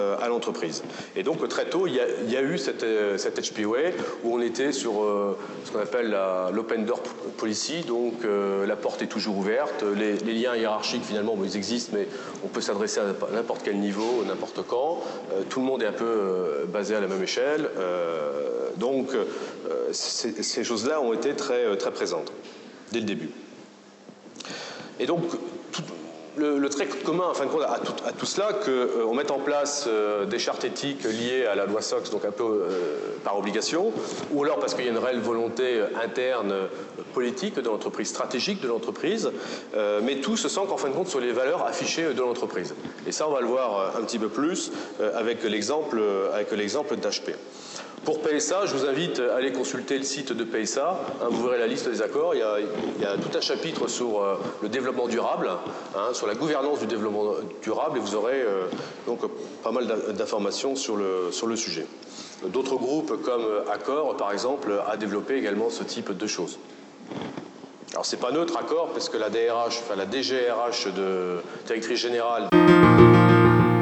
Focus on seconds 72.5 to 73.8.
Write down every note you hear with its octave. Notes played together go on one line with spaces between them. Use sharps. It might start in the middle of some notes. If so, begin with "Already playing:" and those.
F3 D#4
F3
A#2
A#2
F3
F3
A#2
A#2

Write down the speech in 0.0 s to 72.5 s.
à l'entreprise. Et donc, très tôt, il y a, eu cette, cette HPWay où on était sur ce qu'on appelle l'open door policy, donc la porte est toujours ouverte, les, liens hiérarchiques, finalement, ils existent, mais on peut s'adresser à n'importe quel niveau, n'importe quand. Euh, tout le monde est un peu euh, basé à la même échelle. Euh, donc, ces choses-là ont été très, très présentes dès le début. Et donc, le, trait commun, en fin de compte, à tout, cela, qu'on euh, mette en place euh, des chartes éthiques liées à la loi SOX, donc un peu euh, par obligation, ou alors parce qu'il y a une réelle volonté interne politique de l'entreprise, stratégique de l'entreprise, mais tout se sent qu'en fin de compte sur les valeurs affichées de l'entreprise. Et ça, on va le voir un petit peu plus avec l'exemple d'HP. Pour PSA, je vous invite à aller consulter le site de PSA. Hein, vous verrez la liste des accords. Il y a, tout un chapitre sur euh, le développement durable, hein, sur la gouvernance du développement durable, et vous aurez euh, donc pas mal d'informations sur le, sujet. D'autres groupes comme Accor, par exemple, a développé également ce type de choses. Alors c'est pas neutre Accor, parce que la DRH, enfin la DGRH de directrice générale